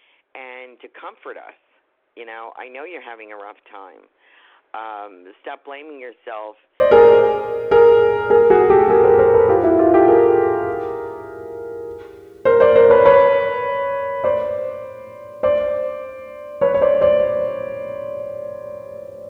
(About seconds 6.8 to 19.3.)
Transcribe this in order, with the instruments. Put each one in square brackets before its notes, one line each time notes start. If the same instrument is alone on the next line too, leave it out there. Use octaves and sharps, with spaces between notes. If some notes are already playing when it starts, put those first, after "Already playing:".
Already playing: [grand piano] C5 D5 D#5
G#4 A#4
G#4 A#4
G#4 A#4
F#4 G#4
G4 A4
G#4 A#4
A#4 C5
A#4 C5
A4 B4
F4 G4
E4 F#4
F4 G4
G4 A4
G#4 A#4
A#4 C5
C5 D5
A#4 C5
B4 C#5
B4 C#5
C5 D5
C5 D5
B4 C#5
C#5
C5 D5
C5 D5